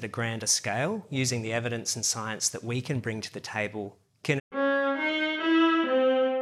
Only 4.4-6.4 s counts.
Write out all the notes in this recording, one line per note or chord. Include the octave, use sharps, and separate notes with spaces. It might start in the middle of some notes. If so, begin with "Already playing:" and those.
C#4
D#4
E4
C4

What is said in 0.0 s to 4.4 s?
at a grander scale, using the evidence and science that we can bring to the table can